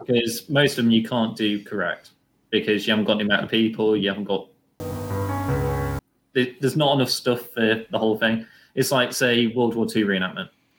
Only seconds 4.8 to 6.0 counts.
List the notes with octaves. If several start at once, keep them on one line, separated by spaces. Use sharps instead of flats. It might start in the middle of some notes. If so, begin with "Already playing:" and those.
Already playing: G1 G2 D#3
G1
G2
C#4
C#2
C#4